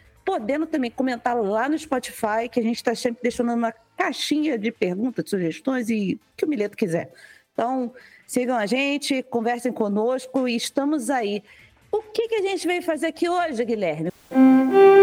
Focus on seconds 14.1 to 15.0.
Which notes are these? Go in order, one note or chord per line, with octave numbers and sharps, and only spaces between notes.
C4
G4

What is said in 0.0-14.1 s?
podendo também comentar lá no Spotify, que a gente está sempre deixando uma caixinha de perguntas, de sugestões e o que o Mileto quiser. Então, sigam a gente, conversem conosco e estamos aí. O que, que a gente veio fazer aqui hoje, Guilherme?